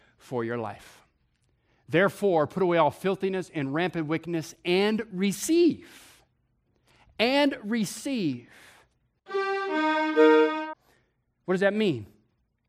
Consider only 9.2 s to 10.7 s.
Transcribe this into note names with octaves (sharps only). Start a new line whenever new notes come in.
G4
D#4
D#4 A#4